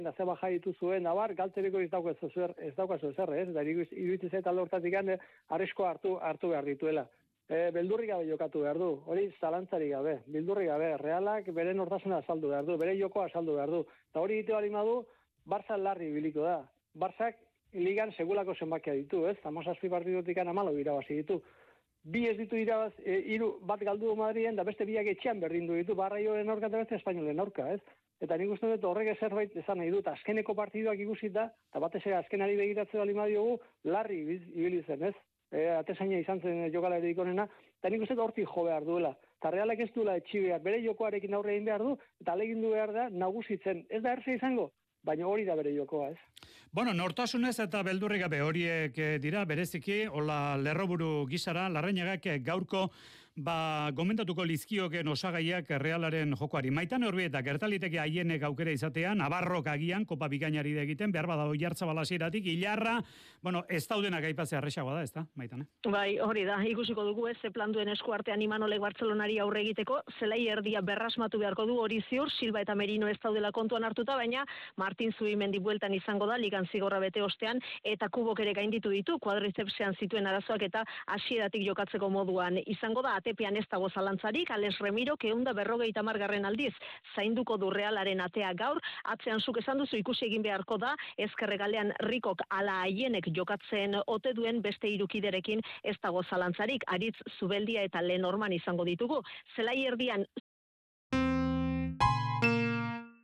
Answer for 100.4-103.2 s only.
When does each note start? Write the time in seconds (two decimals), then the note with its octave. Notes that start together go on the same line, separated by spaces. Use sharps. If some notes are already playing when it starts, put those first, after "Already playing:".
101.13 D#2 E3 C4
102.00 A#2 C#3 G#5 B5 C6
102.42 A#3 E7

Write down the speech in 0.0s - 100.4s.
da ze baja dituzuen, da bar, galtzeriko ez dauka zer, ez dauka zer, ez? Da iruditzen zait alde hortatik arrisko hartu, hartu behar dituela. E, beldurri gabe jokatu behar du, hori zalantzari gabe, beldurri gabe, realak bere nortasuna azaldu behar du, bere joko azaldu behar du. Eta hori ditu bali madu, Barça larri biliko da. Barzak ligan segulako zenbakia ditu, ez? Amos azpi partidutik amalo irabazi ditu. Bi ez ditu irabaz, e, iru, bat galdu Madrien, da beste biak etxean berdin du ditu, barraioen aurka eta beste espainolen aurka, ez? Eta nik uste dut horrek zerbait esan nahi dut, azkeneko partiduak ikusita, eta batez ere azkenari begiratzen bali madiogu, larri ibili zen, ez? E, atesaina izan zen jokalari ikonena, eta nik uste dut hortik jo behar duela. Eta realak ez duela etxi bere jokoarekin aurre egin behar du, eta alegin du behar da, nagusitzen. Ez da erze izango, baina hori da bere jokoa, ez? Bueno, nortasunez eta beldurri gabe horiek eh, dira, bereziki, hola lerroburu gizara, larrainagak eh, gaurko ba, gomendatuko lizkioken osagaiak realaren jokoari. Maitan horbi eta gertaliteke haienek aukera izatean, abarrok agian, kopa bikainari da egiten, behar bada oi hartza balasieratik, hilarra, bueno, ez daudenak aipatzea arrexagoa da, ez da, maitan, eh? Bai, hori da, ikusiko dugu ez, ze plan duen esku artean imanolek Bartzelonari aurre egiteko, zelai erdia berrasmatu beharko du hori ziur, Silva eta Merino ez daudela kontuan hartuta, baina Martin Zubimendi bueltan izango da, ligan zigorra bete ostean, eta kubok ere gainditu ditu, kuadrizepsean zituen arazoak eta hasieratik jokatzeko moduan izango da, atepean ez dago zalantzarik, Alex Remiro, keunda berrogeita margarren aldiz, zainduko du realaren atea gaur, atzean zuk esan duzu ikusi egin beharko da, ezkerregalean rikok ala haienek jokatzen ote duen beste irukiderekin ez dago zalantzarik, aritz zubeldia eta lenorman izango ditugu. Zelai erdian,